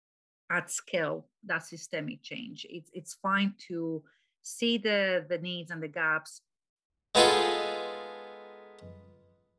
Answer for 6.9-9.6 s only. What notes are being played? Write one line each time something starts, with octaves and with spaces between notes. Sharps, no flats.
G#3 B3 D#4 F4 G#4 A4